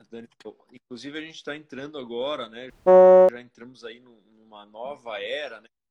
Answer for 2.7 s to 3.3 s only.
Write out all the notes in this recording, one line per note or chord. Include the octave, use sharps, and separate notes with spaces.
F#3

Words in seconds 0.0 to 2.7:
inclusive a gente está entrando agora, né?